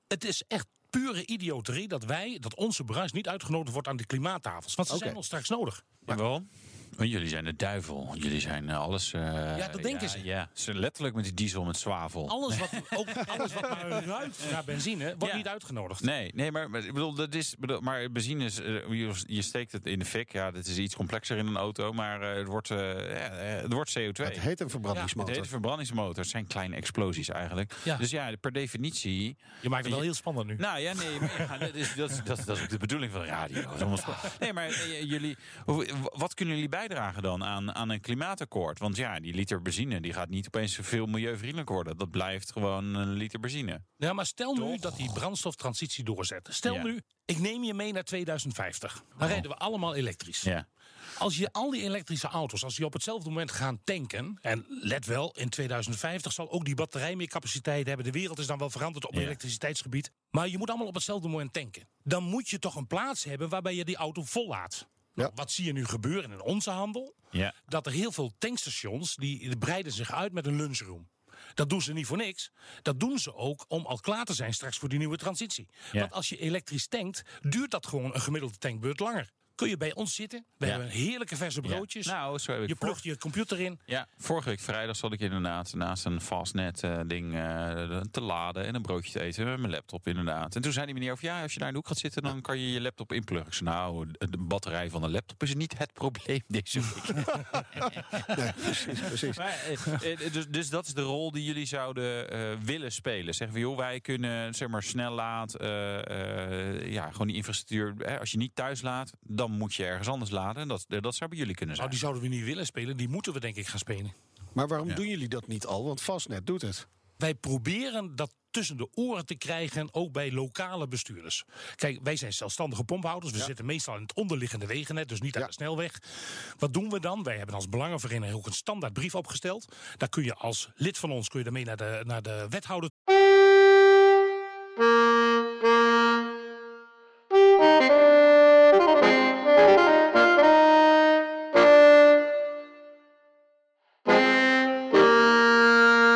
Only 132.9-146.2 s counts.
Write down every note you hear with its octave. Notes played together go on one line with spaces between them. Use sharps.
G4
A#3
A#3
G4
D#4
C4
D4
G4
F4
D#4
D4
F3 G#3 C4
D4
G#4
G4
F4
D#4
A#3 D4 F4
D4
D#4
F3 A#3 D4
F3 G#3 C4
D#3 G3 A#3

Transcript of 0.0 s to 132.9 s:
Het is echt pure idioterie dat wij, dat onze branche niet uitgenodigd wordt aan de klimaattafels. Want ze zijn ons straks nodig. Ja, waarom? Want jullie zijn de duivel. Jullie zijn eh, alles. eh, Ja, dat denken ze. Ja, ze letterlijk met die diesel met zwavel. Alles wat, ook alles wat maar ruikt naar benzine, wordt Ja. niet uitgenodigd. Nee, nee, maar maar ik bedoel, dat is, bedoel, maar benzine is, eh, je, je steekt het in de fik. Ja, dit is iets complexer in een auto, maar eh, het wordt, ja, het wordt CO2. Het heet een Het verbrandingsmotor. heet een verbrandingsmotor. Het zijn kleine explosies eigenlijk. Ja. Dus ja, per definitie. Je maakt het wel heel spannend nu. Nou ja, nee, maar ja, dat, is, dat, is, dat, is- dat is ook de bedoeling van de radio. Dat. Nee, maar jullie, wat kunnen jullie bijdragen dan aan, aan een klimaatakkoord? Want ja, die liter benzine die gaat niet opeens veel milieuvriendelijk worden. Dat blijft gewoon een liter benzine. Ja, maar stel nu dat die brandstoftransitie doorzet. Stel Ja. nu, ik neem je mee naar 2050. Dan rijden we allemaal elektrisch. Ja. Als je al die elektrische auto's, als die op hetzelfde moment gaan tanken. En let wel, in 2050 zal ook die batterij meer capaciteit hebben. De wereld is dan wel veranderd op Ja. elektriciteitsgebied. Maar je moet allemaal op hetzelfde moment tanken. Dan moet je toch een plaats hebben waarbij je die auto vollaadt. Nou, Ja. Wat zie je nu gebeuren in onze handel? Ja. Dat er heel veel tankstations die breiden zich uit met een lunchroom. Dat doen ze niet voor niks. Dat doen ze ook om al klaar te zijn straks voor die nieuwe transitie. Ja. Want als je elektrisch tankt, duurt dat gewoon een gemiddelde tankbeurt langer. Kun je bij ons zitten? We Ja. hebben heerlijke verse broodjes. Ja. Nou, zo heb ik je plugt je computer in. Ja, vorige week vrijdag zat ik inderdaad naast een fastnet eh, ding eh, te laden en een broodje te eten met mijn laptop inderdaad. En toen zei die meneer of ja, als je daar in de hoek gaat zitten, dan kan je je laptop inpluggen. Ik zei, nou, de batterij van de laptop is niet het probleem deze week. Nee, precies, precies. Maar, eh, dus, dus dat is de rol die jullie zouden eh, willen spelen. Zeggen we, joh, wij kunnen zeg maar snel laat, eh, eh, ja, gewoon die infrastructuur. Hè, als je niet thuis laat, dan moet je ergens anders laden. En dat, dat zou bij jullie kunnen zijn. Nou, die zouden we niet willen spelen. Die moeten we denk ik gaan spelen. Maar waarom Ja. doen jullie dat niet al? Want Fastnet doet het. Wij proberen dat tussen de oren te krijgen, ook bij lokale bestuurders. Kijk, wij zijn zelfstandige pomphouders. We Ja. zitten meestal in het onderliggende wegennet, dus niet aan Ja. de snelweg. Wat doen we dan? Wij hebben als belangenvereniging ook een standaard brief opgesteld. Daar kun je als lid van ons kun je daarmee naar de, naar de wethouder